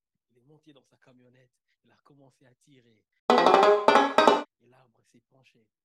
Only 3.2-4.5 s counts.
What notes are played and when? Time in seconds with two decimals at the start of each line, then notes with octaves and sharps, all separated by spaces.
3.30 B3
3.38 F3
3.46 F#3
3.54 G3
3.63 G#3
3.88 D4
3.95 C#4
4.18 D#4
4.27 D4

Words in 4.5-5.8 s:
et l'arbre s'est penché,